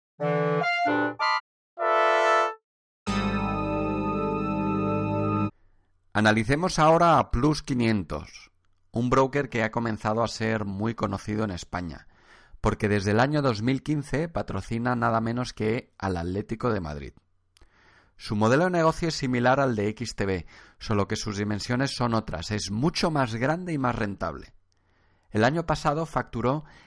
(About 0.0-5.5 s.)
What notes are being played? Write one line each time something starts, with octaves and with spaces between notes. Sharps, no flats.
D3 E3
F5
D2 G2 A#2 D4
D#5 A5 B5 C6 D6 F6
F4 A4 B4 D5 E5
G#1 G#2 G3 A4 D#6 E6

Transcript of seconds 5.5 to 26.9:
Analicemos ahora a Plus 500, un broker que ha comenzado a ser muy conocido en España, porque desde el año 2015 patrocina nada menos que al Atlético de Madrid. Su modelo de negocio es similar al de XTB, solo que sus dimensiones son otras, es mucho más grande y más rentable. El año pasado facturó